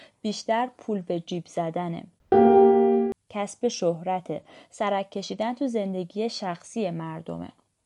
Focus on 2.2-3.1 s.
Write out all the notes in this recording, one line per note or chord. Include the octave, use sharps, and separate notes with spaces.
A#3 G4